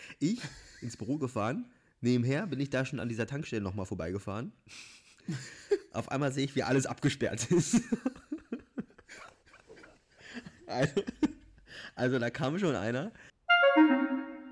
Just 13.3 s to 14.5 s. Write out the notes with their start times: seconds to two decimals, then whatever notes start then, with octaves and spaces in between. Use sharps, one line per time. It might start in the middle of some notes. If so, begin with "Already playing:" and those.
13.50 F5
13.63 C#5
13.77 D#4
13.90 C4